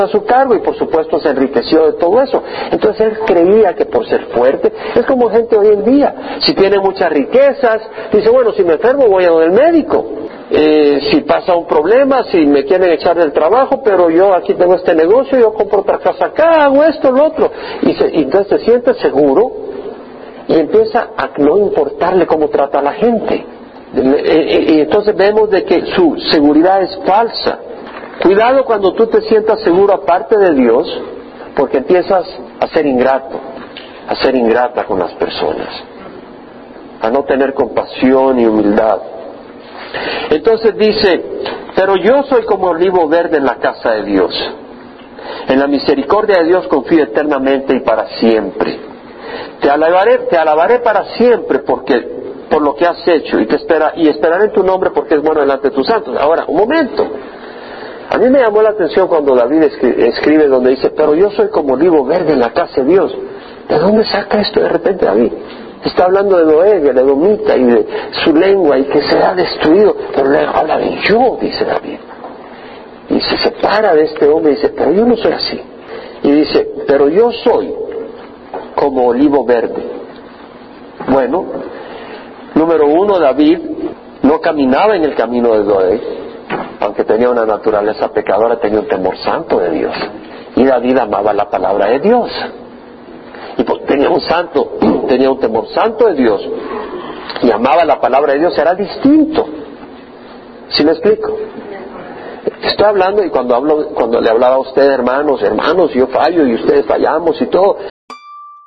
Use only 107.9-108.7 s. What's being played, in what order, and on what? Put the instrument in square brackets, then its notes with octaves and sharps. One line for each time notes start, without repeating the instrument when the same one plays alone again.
[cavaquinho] D6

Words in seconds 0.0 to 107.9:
a su cargo y por supuesto se enriqueció de todo eso. Entonces él creía que por ser fuerte, es como gente hoy en día. Si tiene muchas riquezas, dice, bueno, si me enfermo voy a donde el médico. Eh, si pasa un problema, si me quieren echar del trabajo, pero yo aquí tengo este negocio, yo compro otra casa acá, hago esto, lo otro. Y, y entonces se siente seguro y empieza a no importarle cómo trata a la gente. Y entonces vemos de que su seguridad es falsa. Cuidado cuando tú te sientas seguro aparte de Dios, porque empiezas a ser ingrato, a ser ingrata con las personas, a no tener compasión y humildad. Entonces dice, pero yo soy como olivo verde en la casa de Dios. En la misericordia de Dios confío eternamente y para siempre. Te alabaré, te alabaré para siempre porque por lo que has hecho y te espera y esperaré en tu nombre porque es bueno delante de tus santos. Ahora, un momento. A mí me llamó la atención cuando David escribe, donde dice, pero yo soy como olivo verde en la casa de Dios. ¿De dónde saca esto de repente David? Está hablando de Noé, de Edomita y de su lengua y que será destruido. Pero le habla de yo, dice David. Y se separa de este hombre y dice, pero yo no soy así. Y dice, pero yo soy como olivo verde. Bueno, número uno, David no caminaba en el camino de Noé, aunque tenía una naturaleza pecadora, tenía un temor santo de Dios. Y David amaba la palabra de Dios. Y tenía un santo, tenía un temor santo de Dios y amaba la palabra de Dios, era distinto. ¿Sí me explico? Estoy hablando y cuando hablo, cuando le hablaba a usted, hermanos, hermanos, yo fallo y ustedes fallamos y todo,